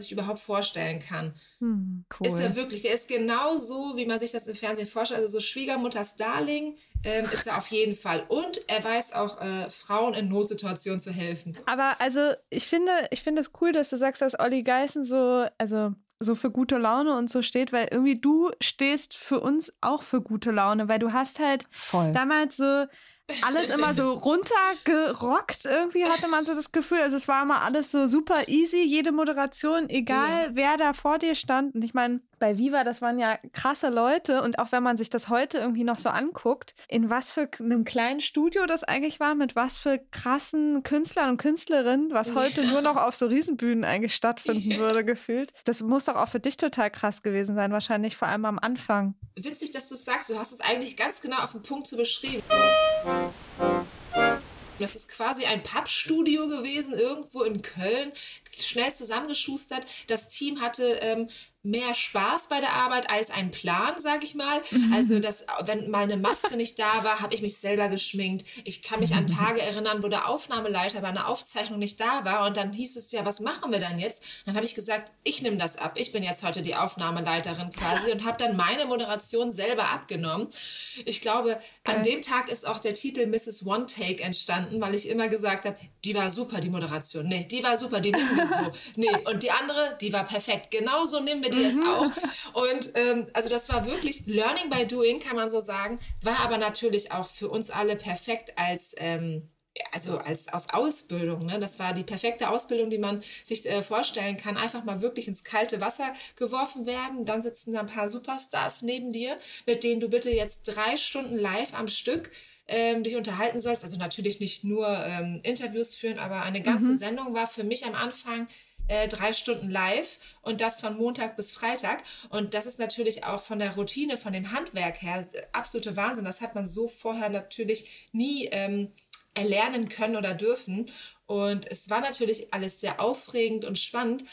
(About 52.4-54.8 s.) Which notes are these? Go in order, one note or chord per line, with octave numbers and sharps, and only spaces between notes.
C#3 G3 C4 D#5
G2 F3 C4
G2 F3 C4
G2 D#3 G3 A#3 C#4 F5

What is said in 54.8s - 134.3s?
Das ist quasi ein Pappstudio gewesen, irgendwo in Köln, schnell zusammengeschustert. Das Team hatte ähm, mehr Spaß bei der Arbeit als ein Plan, sag ich mal. Mhm. Also, dass, wenn mal eine Maske nicht da war, habe ich mich selber geschminkt. Ich kann mich an Tage erinnern, wo der Aufnahmeleiter bei einer Aufzeichnung nicht da war und dann hieß es ja, was machen wir dann jetzt? Dann habe ich gesagt, ich nehme das ab. Ich bin jetzt heute die Aufnahmeleiterin quasi und habe dann meine Moderation selber abgenommen. Ich glaube, an dem Tag ist auch der Titel Mrs. One Take entstanden, weil ich immer gesagt habe, die war super, die Moderation. Nee, die war super, die nehmen wir so. Nee, und die andere, die war perfekt. Genauso nehmen wir die jetzt mhm. auch. Und ähm, also das war wirklich Learning by Doing, kann man so sagen, war aber natürlich auch für uns alle perfekt als ähm, also als aus Ausbildung, ne? Das war die perfekte Ausbildung, die man sich äh, vorstellen kann. Einfach mal wirklich ins kalte Wasser geworfen werden. Dann sitzen da ein paar Superstars neben dir, mit denen du bitte jetzt drei Stunden live am Stück ähm, dich unterhalten sollst. Also natürlich nicht nur ähm, Interviews führen, aber eine ganze mhm. Sendung war für mich am Anfang äh, drei Stunden live und das von Montag bis Freitag. Und das ist natürlich auch von der Routine, von dem Handwerk her absolute Wahnsinn. Das hat man so vorher natürlich nie ähm, erlernen können oder dürfen. Und es war natürlich alles sehr aufregend und spannend.